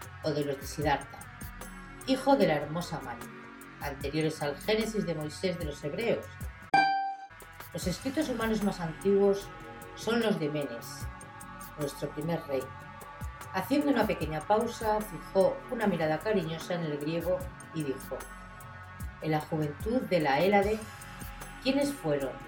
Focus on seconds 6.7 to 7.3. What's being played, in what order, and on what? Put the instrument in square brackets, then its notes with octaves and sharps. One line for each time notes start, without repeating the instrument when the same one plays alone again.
[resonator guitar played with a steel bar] G5